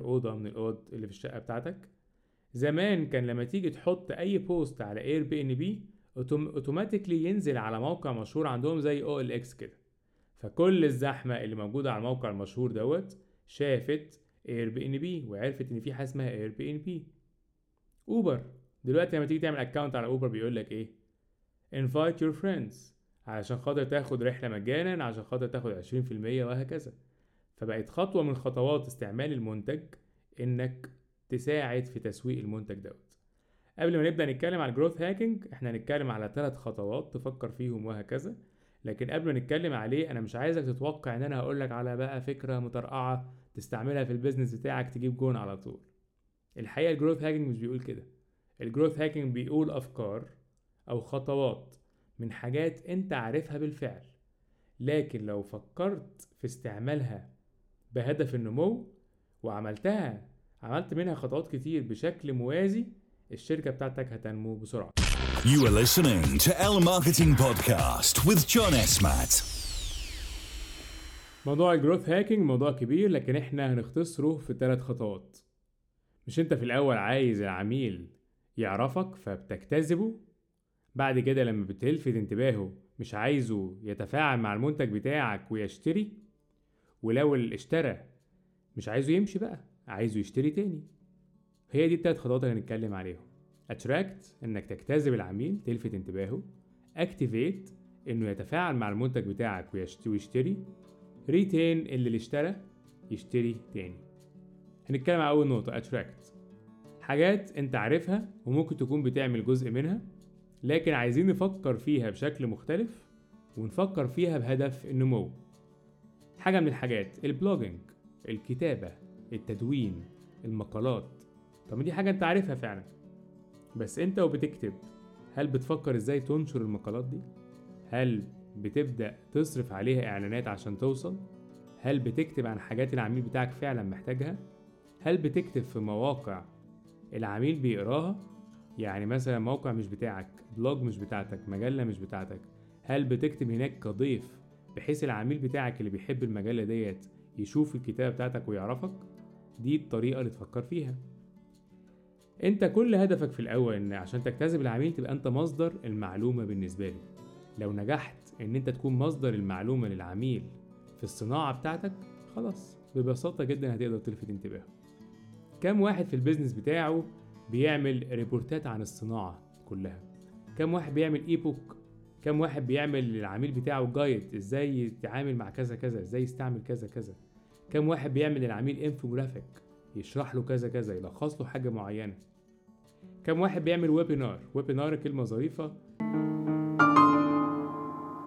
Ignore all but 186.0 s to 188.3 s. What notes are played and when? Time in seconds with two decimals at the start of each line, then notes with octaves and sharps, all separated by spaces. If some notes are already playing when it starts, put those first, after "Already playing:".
Already playing: D#3 A3
186.14 D#3
186.47 D#3
186.79 D4 D6 F6
186.96 C6 D#6
187.13 D4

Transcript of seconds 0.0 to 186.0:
أوضة من الأوض اللي في الشقة بتاعتك. زمان كان لما تيجي تحط أي post على Airbnb automatically ينزل على موقع مشهور عندهم زي أو ال إكس كده. فكل الزحمة اللي موجودة على الموقع المشهور دوت شافت Airbnb وعرفت إن في حاجة اسمها Airbnb Uber دلوقتي لما تيجي تعمل account على Uber بيقول لك إيه؟ Invite your friends. علشان خاطر تاخد رحلة مجانا عشان خاطر تاخد 20% وهكذا. فبقت خطوة من خطوات استعمال المنتج إنك تساعد في تسويق المنتج دوت. قبل ما نبدأ نتكلم على ال growth hacking إحنا هنتكلم على ثلاث خطوات تفكر فيهم وهكذا. لكن قبل ما نتكلم عليه أنا مش عايزك تتوقع إن أنا هقولك على بقى فكرة مفرقعة تستعملها في ال business بتاعك تجيب جون على طول. الحقيقة ال growth hacking مش بيقول كده. ال growth hacking بيقول أفكار أو خطوات من حاجات أنت عارفها بالفعل. لكن لو فكرت في استعمالها بهدف النمو وعملتها عملت منها خطوات كتير بشكل موازي الشركة بتاعتك هتنمو بسرعة. You are listening to L Marketing Podcast with John Esmat. موضوع الجروث هاكينج موضوع كبير لكن إحنا هنختصره في ثلاث خطوات. مش أنت في الأول عايز العميل يعرفك فبتجتذبه بعد كده لما بتلفت انتباهه مش عايزه يتفاعل مع المنتج بتاعك ويشتري؟ ولو اللي اشترى مش عايزه يمشي بقى عايزه يشتري تاني. هي دي التلات خطوات اللي هنتكلم عليهم. Attract إنك تجتذب العميل تلفت انتباهه. Activate إنه يتفاعل مع المنتج بتاعك ويشت- ويشتري. Retain اللي اللي اشترى يشتري تاني. هنتكلم على أول نقطة attract حاجات أنت عارفها وممكن تكون بتعمل جزء منها لكن عايزين نفكر فيها بشكل مختلف ونفكر فيها بهدف النمو حاجة من الحاجات البلوجينج الكتابة التدوين المقالات طب دي حاجة انت عارفها فعلا بس انت وبتكتب هل بتفكر إزاي تنشر المقالات دي؟ هل بتبدأ تصرف عليها إعلانات عشان توصل؟ هل بتكتب عن حاجات العميل بتاعك فعلا محتاجها؟ هل بتكتب في مواقع العميل بيقراها؟ يعني مثلا موقع مش بتاعك بلوج مش بتاعتك مجلة مش بتاعتك هل بتكتب هناك كضيف بحيث العميل بتاعك اللي بيحب المجلة ديت يشوف الكتابة بتاعتك ويعرفك دي الطريقة اللي تفكر فيها. انت كل هدفك في الأول إن عشان تجتذب العميل تبقى أنت مصدر المعلومة بالنسبة له. لو نجحت إن أنت تكون مصدر المعلومة للعميل في الصناعة بتاعتك خلاص ببساطة جدا هتقدر تلفت انتباهه. كم واحد في ال business بتاعه بيعمل report ات عن الصناعة كلها؟ كم واحد بيعمل e-book كم واحد بيعمل للعميل بتاعه guide إزاي يتعامل مع كذا كذا إزاي يستعمل كذا كذا. كم واحد بيعمل للعميل انفوجرافيك يشرح له كذا كذا يلخص له حاجة معينة. كم واحد بيعمل webinar webinar كلمة ظريفة